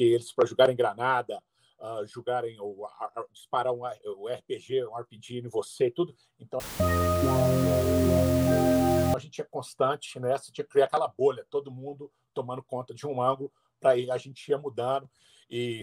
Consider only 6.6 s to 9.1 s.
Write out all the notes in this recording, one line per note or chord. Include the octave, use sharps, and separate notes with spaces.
F2 D#5
C3
F2
F3
F2 G5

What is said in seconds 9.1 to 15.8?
a gente é constante nessa, né? tinha que criar aquela bolha, todo mundo tomando conta de um ângulo, para a gente ia mudando. E